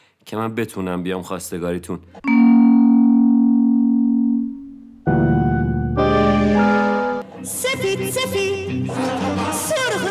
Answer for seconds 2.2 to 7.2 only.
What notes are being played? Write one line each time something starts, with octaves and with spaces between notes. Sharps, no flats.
A#3 C#4
D2 A#2 E3 G3 F#5
G#3 D4 G4 C5 D5 D#5
B3 G#5 A#5 F6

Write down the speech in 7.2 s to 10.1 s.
سفید سفید سرخ